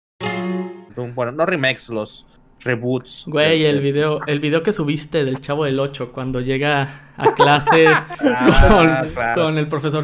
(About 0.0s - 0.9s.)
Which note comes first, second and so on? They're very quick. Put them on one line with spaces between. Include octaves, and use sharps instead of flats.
F#3 G#4 F4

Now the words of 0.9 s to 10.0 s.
Doom. Bueno, no remakes, los reboots. Güey, el video, el video que subiste del Chavo del 8 cuando llega a clase ah, con, el profesor